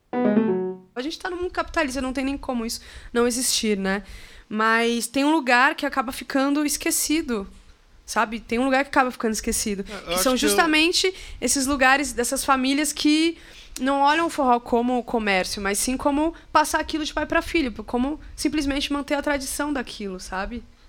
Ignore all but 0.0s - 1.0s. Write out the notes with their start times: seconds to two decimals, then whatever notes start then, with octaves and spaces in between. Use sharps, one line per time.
0.13 B3
0.25 G#3
0.36 A3
0.48 F#3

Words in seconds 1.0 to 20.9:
a gente está no mundo capitalista, não tem nem como isso não existir, né? Mas tem um lugar que acaba ficando esquecido, sabe? Tem um lugar que acaba ficando esquecido. É, eu que são que eu- justamente esses lugares dessas famílias que não olham o forró como comércio, mas sim como passar aquilo de pai para filho, como simplesmente manter a tradição daquilo, sabe?